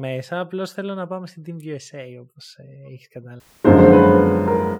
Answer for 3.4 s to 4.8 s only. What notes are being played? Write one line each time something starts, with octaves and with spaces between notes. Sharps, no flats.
F#2 D3 F3 G#3 C5
C5
B4
A#4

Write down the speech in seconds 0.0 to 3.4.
μέσα. Απλώς θέλω να πάμε στην Team USA όπως ε, έχεις καταλάβει.